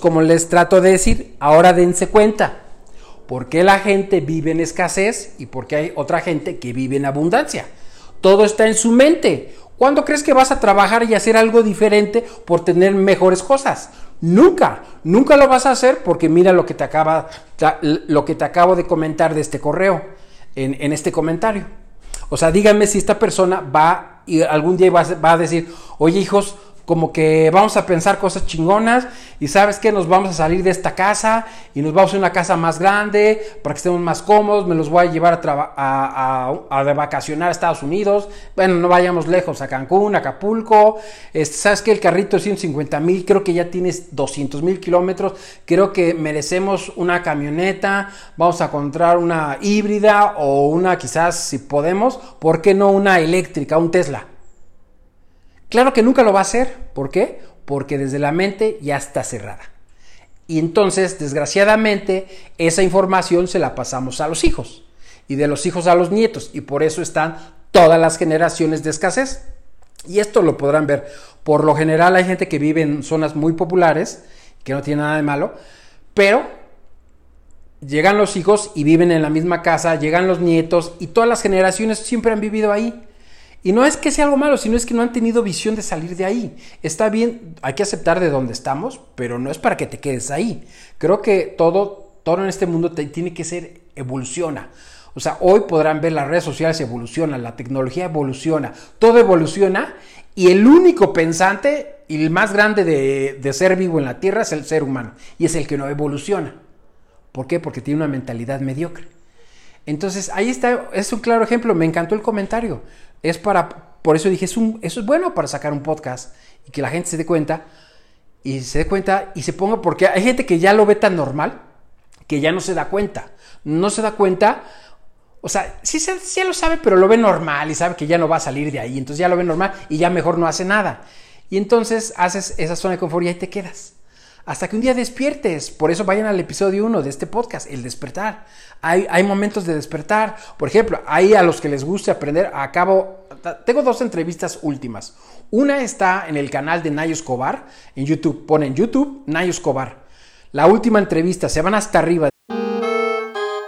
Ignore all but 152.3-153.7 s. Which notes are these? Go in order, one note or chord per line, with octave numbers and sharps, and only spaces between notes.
G#3 A#3 G4
A4 E5 G5 C#6
G#4 D#5 G5 C6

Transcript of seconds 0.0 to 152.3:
como les trato de decir, ahora dense cuenta. ¿Por qué la gente vive en escasez y por qué hay otra gente que vive en abundancia? Todo está en su mente. ¿Cuándo crees que vas a trabajar y hacer algo diferente por tener mejores cosas? Nunca, nunca lo vas a hacer porque mira lo que te acaba, lo que te acabo de comentar de este correo, en, este comentario. O sea, díganme si esta persona va y algún día va a decir, oye hijos, como que vamos a pensar cosas chingonas y sabes que nos vamos a salir de esta casa y nos vamos a una casa más grande para que estemos más cómodos, me los voy a llevar a, a, a, vacacionar a Estados Unidos, bueno, no vayamos lejos, a Cancún, Acapulco, este, sabes que el carrito de 150 mil, creo que ya tienes 200 mil kilómetros, creo que merecemos una camioneta, vamos a encontrar una híbrida o una quizás si podemos, ¿por qué no una eléctrica, un Tesla? Claro que nunca lo va a hacer. ¿Por qué? Porque desde la mente ya está cerrada. Y entonces, desgraciadamente, esa información se la pasamos a los hijos y de los hijos a los nietos. Y por eso están todas las generaciones de escasez. Y esto lo podrán ver. Por lo general hay gente que vive en zonas muy populares, que no tiene nada de malo, pero llegan los hijos y viven en la misma casa, llegan los nietos y todas las generaciones siempre han vivido ahí. Y no es que sea algo malo, sino es que no han tenido visión de salir de ahí. Está bien, hay que aceptar de dónde estamos, pero no es para que te quedes ahí. Creo que todo, todo en este mundo tiene que ser, evoluciona. O sea, hoy podrán ver las redes sociales evolucionan, la tecnología evoluciona, todo evoluciona y el único pensante y el más grande de, de ser vivo en la Tierra es el ser humano y es el que no evoluciona. ¿Por qué? Porque tiene una mentalidad mediocre. Entonces, ahí está, es un claro ejemplo, me encantó el comentario. Es para, por eso dije, es un, eso es bueno para sacar un podcast y que la gente se dé cuenta y se dé cuenta y se ponga, porque hay gente que ya lo ve tan normal que ya no se da cuenta, no se da cuenta, o sea, sí, sí lo sabe, pero lo ve normal y sabe que ya no va a salir de ahí, entonces ya lo ve normal y ya mejor no hace nada. Y entonces haces esa zona de confort y ahí te quedas hasta que un día despiertes. Por eso vayan al episodio 1 de este podcast, el despertar. Hay, momentos de despertar. Por ejemplo, hay a los que les guste aprender, acabo, tengo dos entrevistas últimas. Una está en el canal de Nayo Escobar, en YouTube. Ponen YouTube, Nayo Escobar. La última entrevista, se van hasta arriba,